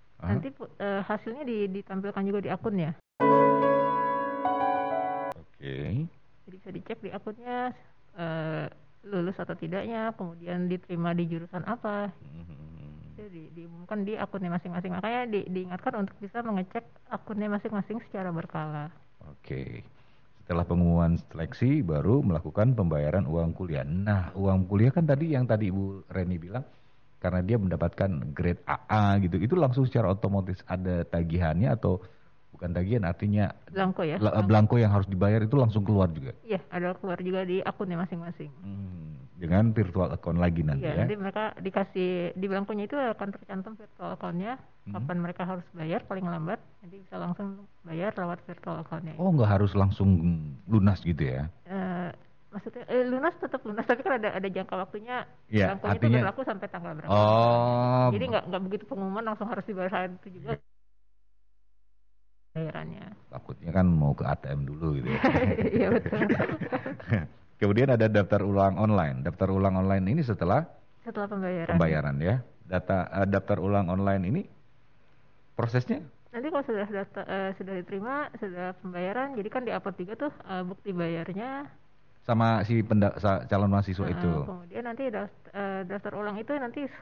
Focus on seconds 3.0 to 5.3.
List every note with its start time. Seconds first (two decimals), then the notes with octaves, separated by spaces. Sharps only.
3.20 D3 A3 C#4 B4
3.31 C#5
3.41 B4
3.62 C#5
4.45 F#5
4.60 G5
4.75 G5
4.91 E5